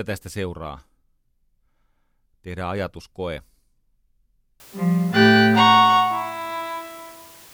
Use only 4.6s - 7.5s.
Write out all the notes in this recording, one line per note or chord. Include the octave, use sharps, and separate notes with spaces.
F3 G3
A2 A3 G4 G5 F#6 A6
F#5 A#5 C#6
E4